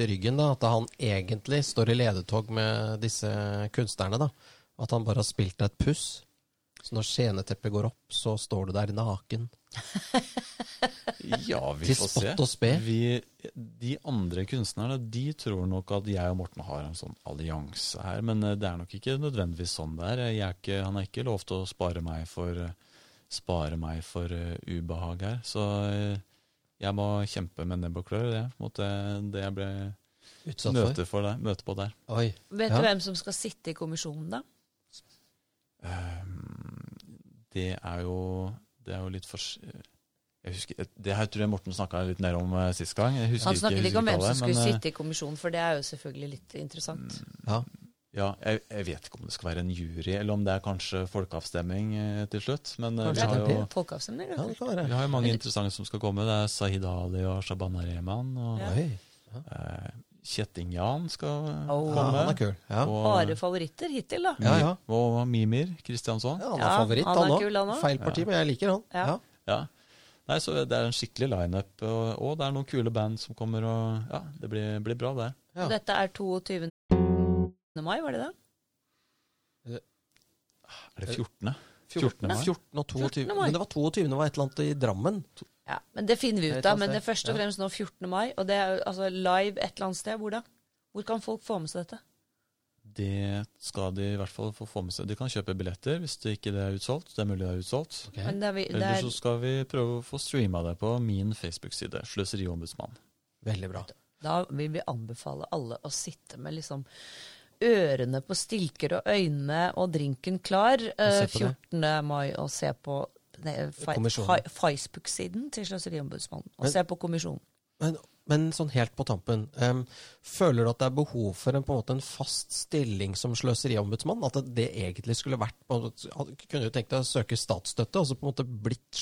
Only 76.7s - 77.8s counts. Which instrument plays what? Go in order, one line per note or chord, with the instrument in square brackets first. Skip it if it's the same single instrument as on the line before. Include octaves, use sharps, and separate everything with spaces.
[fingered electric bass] F2 F#3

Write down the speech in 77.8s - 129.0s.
mai, var det det? Er det 14.? 14. 14. 14 og 22. 14. mai. Men det var 22. Var et eller annet i Drammen. Ja, men Det finner vi ut av. Men det er først og fremst nå 14. mai, og det er altså live et eller annet sted. Hvor da? Hvor kan folk få med seg dette? Det skal de i hvert fall få få med seg. De kan kjøpe billetter hvis det ikke er utsolgt. Det er mulig det er utsolgt. Okay. Men er, vi- det Eller er, så skal vi prøve å få streama det på min Facebook-side, Sløseriombudsmann. Veldig bra. da vil vi anbefale alle å sitte med liksom ørene på stilker og øynene og drinken klar eh, se på det. 14. mai og se på Facebook-siden til Sløseriombudsmannen. Og Men- se på kommisjonen. Men, men sånn helt på tampen, um, føler du at det er behov for en, på en måte en fast stilling som sløseriombudsmann? At det, egentlig skulle vært måte- Kunne du tenkt deg å søke statsstøtte, og så på en måte blitt